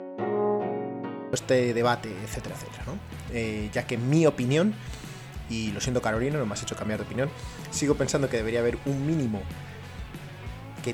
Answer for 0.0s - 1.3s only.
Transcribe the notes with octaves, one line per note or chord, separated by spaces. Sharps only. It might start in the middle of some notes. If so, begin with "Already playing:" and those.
Already playing: F#3 C#4
A#2 G#3 A#3 F#4 A#4
C#3 F#3 A#3 D#4
G#3 D#4 A#4 C#5